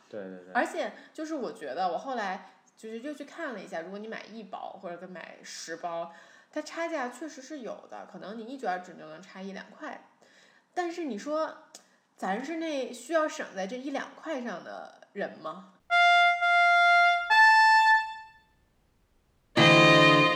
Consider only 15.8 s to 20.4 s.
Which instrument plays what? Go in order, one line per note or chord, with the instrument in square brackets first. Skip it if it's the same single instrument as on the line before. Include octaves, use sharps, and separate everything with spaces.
[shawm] F5
F5
A5
[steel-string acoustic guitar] D2 D3 G5 [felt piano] E3 [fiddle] F4 C5 [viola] D#5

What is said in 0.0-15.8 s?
对对对。而且就是我觉得，我后来就是又去看了一下，如果你买一包或者跟买十包，它差价确实是有的，可能你一卷纸就能差一两块。但是你说，咱是那需要省在这一两块上的人吗？